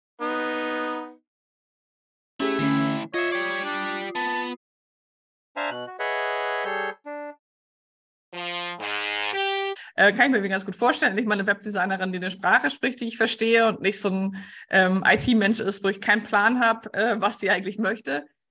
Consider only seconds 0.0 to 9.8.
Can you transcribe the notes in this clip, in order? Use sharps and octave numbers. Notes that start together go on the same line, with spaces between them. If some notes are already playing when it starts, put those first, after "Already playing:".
B3 D#4
A3 C#4 E4 G4 G#4
A2 D3 E3 A3 C#4
F4 C#5 D#5 E5 D#6 C7
G4 C#5 D5
D4
B3 A5
D4 C5 E5 F5 G#5 A#5
B2 F#6
F#4
G#4 B4 C#5 D#5 E5 F#5
G3 G#4 A4 C#5 G6
D4
F3
G#2
G4